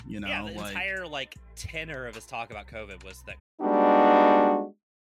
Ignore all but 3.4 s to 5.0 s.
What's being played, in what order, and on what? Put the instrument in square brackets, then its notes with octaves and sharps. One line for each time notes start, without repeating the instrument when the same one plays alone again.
[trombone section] G3 G#3 B3 D4 D#4 F#4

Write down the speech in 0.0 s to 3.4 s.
You know, yeah, the like entire like tenor of his talk about COVID was that